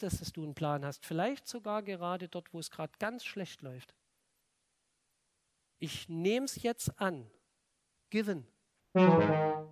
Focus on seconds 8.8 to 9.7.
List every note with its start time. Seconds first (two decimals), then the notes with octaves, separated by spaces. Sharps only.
8.95 F#3
9.06 E3
9.17 G#2
9.28 D#3